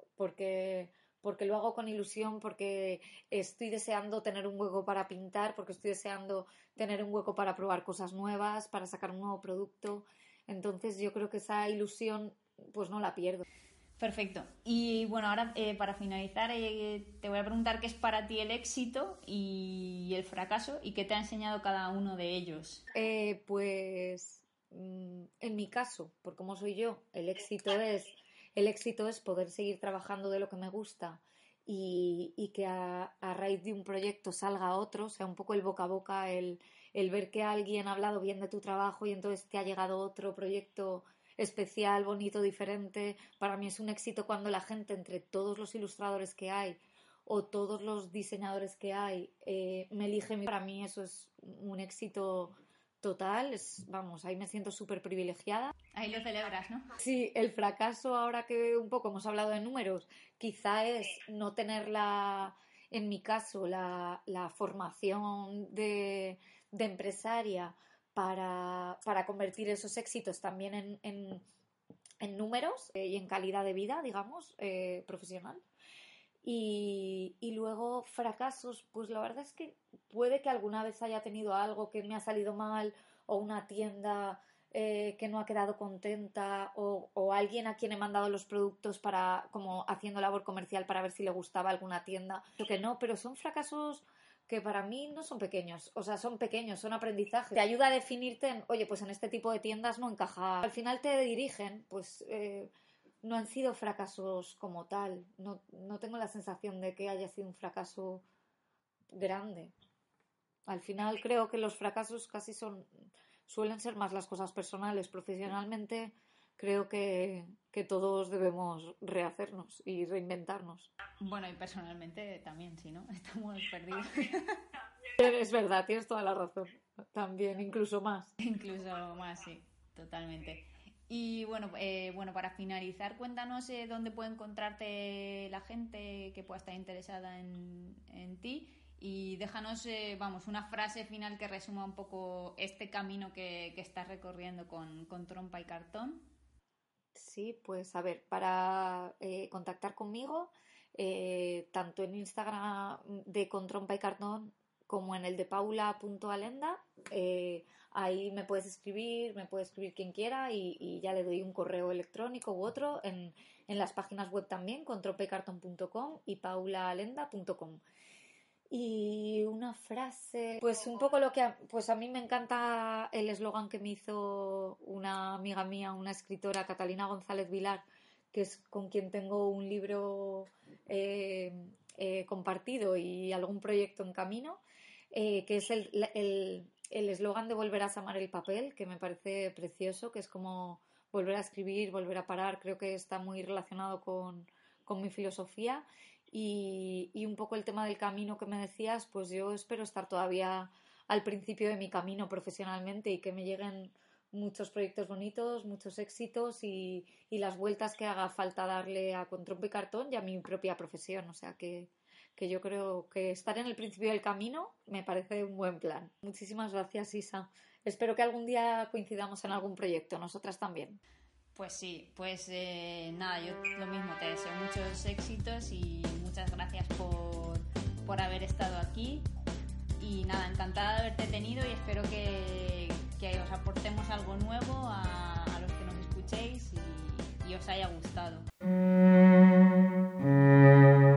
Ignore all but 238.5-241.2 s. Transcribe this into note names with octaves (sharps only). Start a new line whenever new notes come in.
F#3
C#3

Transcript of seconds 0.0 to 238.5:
porque, porque lo hago con ilusión, porque estoy deseando tener un hueco para pintar, porque estoy deseando tener un hueco para probar cosas nuevas, para sacar un nuevo producto. Entonces yo creo que esa ilusión pues no la pierdo. Perfecto. Y bueno, ahora eh, para finalizar eh, te voy a preguntar qué es para ti el éxito y el fracaso y qué te ha enseñado cada uno de ellos. Eh, pues mm, en mi caso, por cómo soy yo, el éxito es el éxito es poder seguir trabajando de lo que me gusta y, que a, raíz de un proyecto salga otro, o sea, un poco el boca a boca, el, el ver que alguien ha hablado bien de tu trabajo y entonces te ha llegado otro proyecto especial, bonito, diferente. Para mí es un éxito cuando la gente, entre todos los ilustradores que hay o todos los diseñadores que hay, eh, me elige. Para mí eso es un éxito total. Es, vamos, ahí me siento súper privilegiada. Ahí lo celebras, ¿no? Sí, el fracaso, ahora que un poco hemos hablado de números, quizá es no tener la, en mi caso, la, la formación de, de empresaria para, para convertir esos éxitos también en, en números eh, y en calidad de vida, digamos, eh, profesional. Y, luego fracasos, pues la verdad es que puede que alguna vez haya tenido algo que me ha salido mal o una tienda eh, que no ha quedado contenta o, o, alguien a quien he mandado los productos para como haciendo labor comercial para ver si le gustaba alguna tienda. Creo que no, pero son fracasos que para mí no son pequeños, o sea, son pequeños, son aprendizajes. Te ayuda a definirte en, oye, pues en este tipo de tiendas no encaja. Al final te dirigen, pues eh, no han sido fracasos como tal. No, no tengo la sensación de que haya sido un fracaso grande. Al final creo que los fracasos casi son suelen ser más las cosas personales. Profesionalmente creo que, que, todos debemos rehacernos y reinventarnos. Bueno, y personalmente también, sí, ¿no? Estamos perdidos. es verdad, tienes toda la razón. También, incluso más. Incluso más, sí, totalmente. Y bueno, eh, bueno, para finalizar, cuéntanos eh, dónde puede encontrarte la gente que pueda estar interesada en, en ti y déjanos, eh, vamos, una frase final que resuma un poco este camino que, que estás recorriendo con, con, trompa y cartón. Sí, pues a ver, para contactar conmigo, tanto en Instagram de con trompa y cartón como en el de paula.alenda. Eh, ahí me puedes escribir, me puede escribir quien quiera y, ya le doy un correo electrónico u otro en, en las páginas web también, con trompaycarton.com y paulaalenda.com. Y una frase, pues un poco lo que, a, pues a mí me encanta el eslogan que me hizo una amiga mía, una escritora, Catalina González Vilar, que es con quien tengo un libro eh, eh, compartido y algún proyecto en camino, que es el el, de Volverás a amar el papel, que me parece precioso, que es como volver a escribir, volver a parar, creo que está muy relacionado con, con mi filosofía. Y, y, un poco el tema del camino que me decías, pues yo espero estar todavía al principio de mi camino profesionalmente y que me lleguen muchos proyectos bonitos, muchos éxitos y, y las vueltas que haga falta darle a Contrompe y Cartón y a mi propia profesión. O sea que, que yo creo que estar en el principio del camino me parece un buen plan. Muchísimas gracias, Isa. Espero que algún día coincidamos en algún proyecto, nosotras también. Pues sí, pues eh, nada, yo lo mismo te deseo muchos éxitos y muchas gracias por, por haber estado aquí. Y nada, encantada de haberte tenido y espero que, que os aportemos algo nuevo a, a los que nos escuchéis y, y os haya gustado.